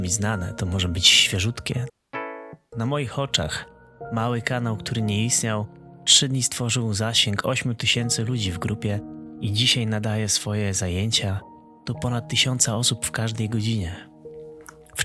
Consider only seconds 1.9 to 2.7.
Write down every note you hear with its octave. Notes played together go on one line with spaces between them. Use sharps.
C#4 E4 A4 B4